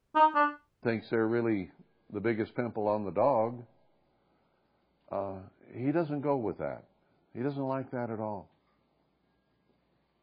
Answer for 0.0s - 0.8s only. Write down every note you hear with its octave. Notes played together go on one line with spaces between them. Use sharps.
D#4
D4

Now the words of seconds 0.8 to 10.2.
thinks they're really the biggest pimple on the dog, uh, he doesn't go with that. He doesn't like that at all.